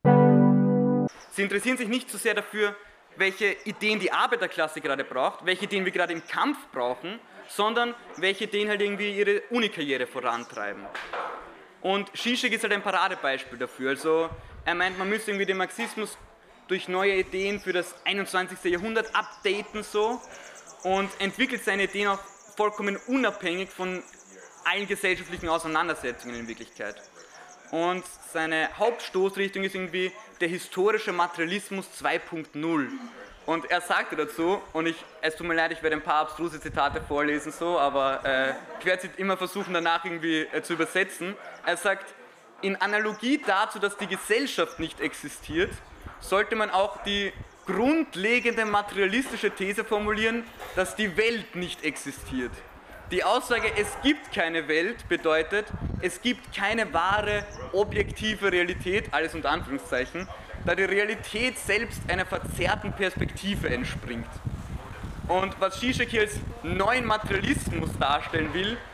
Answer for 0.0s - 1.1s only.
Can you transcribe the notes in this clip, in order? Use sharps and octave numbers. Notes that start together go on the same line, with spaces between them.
D3 G3 B3 B4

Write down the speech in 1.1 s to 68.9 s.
Sie interessieren sich nicht so sehr dafür, welche Ideen die Arbeiterklasse gerade braucht, welche Ideen wir gerade im Kampf brauchen, sondern welche Ideen halt irgendwie ihre Unikarriere vorantreiben. Und Zizek ist halt ein Paradebeispiel dafür. Also er meint, man müsste irgendwie den Marxismus durch neue Ideen für das 21. Jahrhundert updaten so und entwickelt seine Ideen auch vollkommen unabhängig von allen gesellschaftlichen Auseinandersetzungen in Wirklichkeit. Und seine Hauptstoßrichtung ist irgendwie der historische Materialismus 2.0. Und er sagte dazu, und ich, es tut mir leid, ich werde ein paar abstruse Zitate vorlesen, so, aber äh, ich werde sie immer versuchen, danach irgendwie äh, zu übersetzen. Er sagt, in Analogie dazu, dass die Gesellschaft nicht existiert, sollte man auch die grundlegende materialistische These formulieren, dass die Welt nicht existiert. Die Aussage, es gibt keine Welt, bedeutet, es gibt keine wahre, objektive Realität, alles unter Anführungszeichen, da die Realität selbst einer verzerrten Perspektive entspringt. Und was Zizek hier als neuen Materialismus darstellen will,